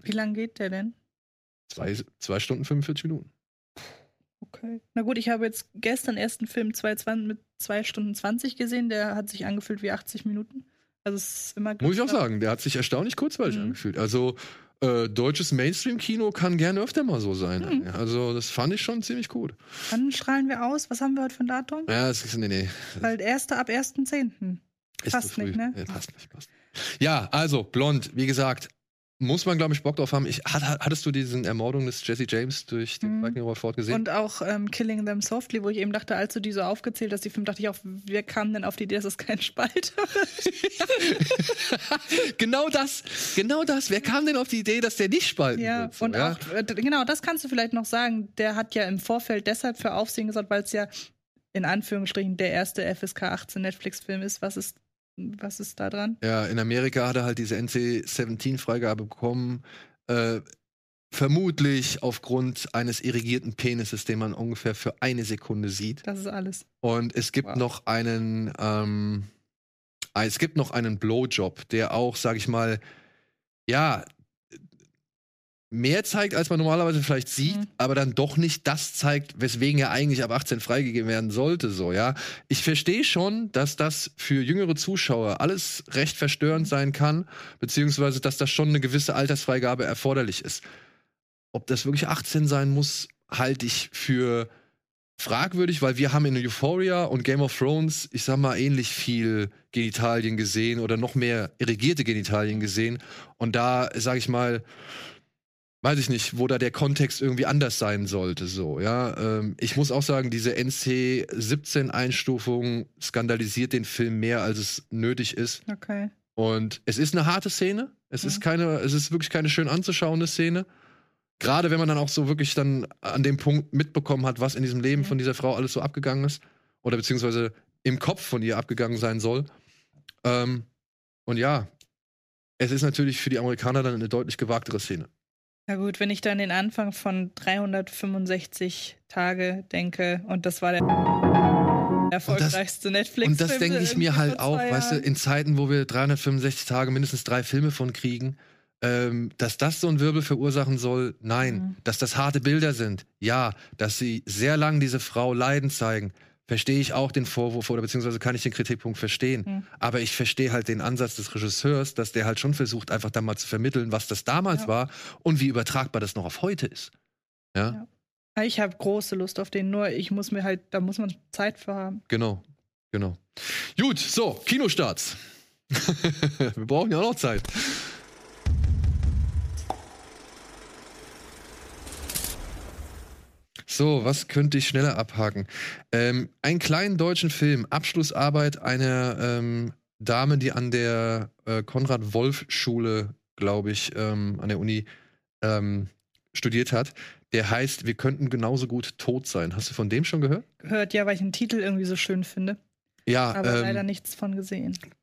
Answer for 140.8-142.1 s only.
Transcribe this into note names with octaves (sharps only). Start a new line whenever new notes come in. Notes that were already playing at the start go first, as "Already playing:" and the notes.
Already playing: F#1 F2 C3 D#3 F#3
G#5
A#5
F#1 F2 C3 D#3 F#3 G#5
G#5
F#5
A#5
F#3 C#4